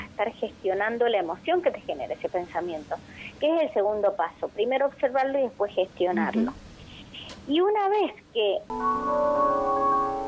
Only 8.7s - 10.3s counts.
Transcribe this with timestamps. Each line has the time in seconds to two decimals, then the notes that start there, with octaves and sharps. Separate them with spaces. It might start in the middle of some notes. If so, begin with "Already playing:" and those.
Already playing: B3 A4
8.80 F#4
8.93 F#2
9.00 D4
9.07 E4
9.35 C#3 F#4
9.48 G4
9.63 F#4
9.76 C#3 C#5
9.92 G4
10.05 A4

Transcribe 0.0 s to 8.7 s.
a estar gestionando la emoción que te genera ese pensamiento, que es el segundo paso. Primero observarlo y después gestionarlo. Y una vez que